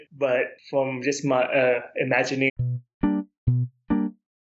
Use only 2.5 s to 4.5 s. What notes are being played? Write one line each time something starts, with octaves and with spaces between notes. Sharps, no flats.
B2
G3 A#3 D4
B2
G3 A#3 D4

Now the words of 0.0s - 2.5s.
But from just my uh, imagining